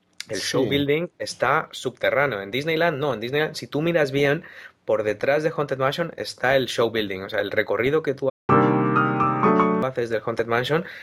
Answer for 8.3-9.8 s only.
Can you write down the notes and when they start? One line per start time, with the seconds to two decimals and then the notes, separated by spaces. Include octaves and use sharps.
8.49 C3 D#3 G3 A#3 D4 D6 E6
8.96 D#6 F6
9.20 D6 E6
9.43 F#3 A3 D4 C#6 D#6
9.59 C#6 D#6